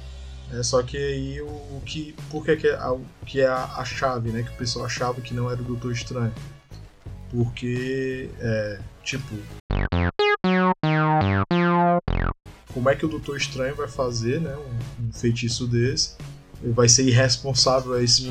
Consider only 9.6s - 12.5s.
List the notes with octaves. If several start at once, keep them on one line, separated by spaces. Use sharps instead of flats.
G1
F2
G#4
F#3
D#3
G2
F3
F1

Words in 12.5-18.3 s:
como é que o Doutor Estranho vai fazer, né, um, um feitiço desse? Ele vai ser irresponsável a esse uhum.